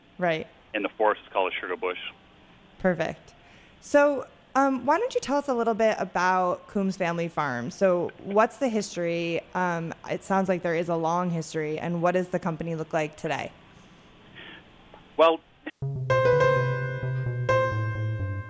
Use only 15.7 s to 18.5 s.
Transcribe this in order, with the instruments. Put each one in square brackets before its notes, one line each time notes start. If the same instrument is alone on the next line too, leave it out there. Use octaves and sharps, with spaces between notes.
[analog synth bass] C#3
C3
[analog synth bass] B2 [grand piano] C5
[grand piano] B4
[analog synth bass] D3
[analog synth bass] C#3 [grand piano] C5
[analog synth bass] C3
C3
B2
[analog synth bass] A#2 [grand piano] C5
[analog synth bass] A2
A2
G2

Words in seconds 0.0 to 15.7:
right. In the forest, it's called a sugar bush. Perfect. So, um, why don't you tell us a little bit about Coombs Family Farm? So, what's the history? Um, it sounds like there is a long history, and what does the company look like today? Well,